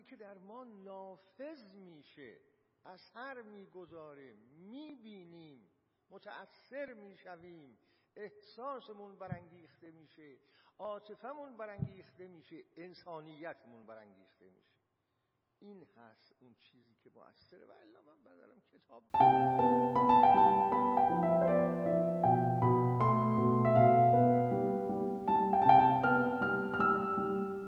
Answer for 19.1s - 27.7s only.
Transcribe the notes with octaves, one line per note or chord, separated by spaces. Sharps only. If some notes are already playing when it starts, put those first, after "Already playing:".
A5
C3 G5
B3 A5
B3 B5
A5
G5
G3 A5
B3 B5
G5
F3
E5
C5
B3 D5
F3 E5
B2 G5
B2 B5
A3 C6
B2
E5
B2 F5
B3
G3
G3
G3 A5
G5
A5
C3 G5
A5
B3 F6
G3 F6
F6
G3 E6
G3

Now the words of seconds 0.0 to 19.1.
که در ما نافذ میشه. اثر می‌گذاره می‌بینیم متأثر می‌شویم. احساسمون برانگیخته میشه. عاطفمون برانگیخته میشه. انسانیتمون برانگیخته میشه. این هست اون چیزی که مؤثره و الا من بدارم کتاب